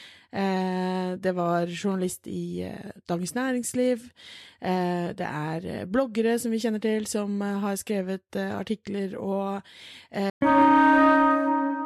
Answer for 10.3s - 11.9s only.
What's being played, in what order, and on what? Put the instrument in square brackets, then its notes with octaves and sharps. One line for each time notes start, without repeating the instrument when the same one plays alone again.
[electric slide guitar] C#4 [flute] D#4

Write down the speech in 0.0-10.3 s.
Eh, det var journalist i eh, Dagens Næringsliv. Eh, det er bloggere som vi kjenner til, som har skrevet artikler og